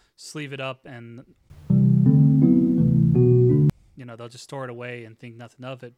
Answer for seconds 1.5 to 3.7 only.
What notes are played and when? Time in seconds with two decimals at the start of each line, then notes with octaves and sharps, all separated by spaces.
1.70 C3 E3 G3
2.06 D3 A3 C4
2.42 F#3 B3 E4
2.78 D2 C3 E3 A3
3.14 C2 B2 F#3 B3 F#4
3.49 D3 A3 D4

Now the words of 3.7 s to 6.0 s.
you know they'll just store it away and think nothing of it.